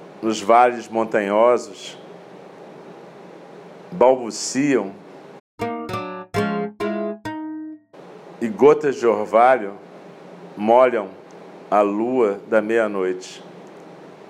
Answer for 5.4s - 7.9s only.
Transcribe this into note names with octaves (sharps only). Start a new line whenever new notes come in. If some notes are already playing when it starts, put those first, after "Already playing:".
A#3 D#4
F#3 D4
F3 G#3 C#4
G#3 E4 F4
D#4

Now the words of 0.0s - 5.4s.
nos vales montanhosos, balbuciam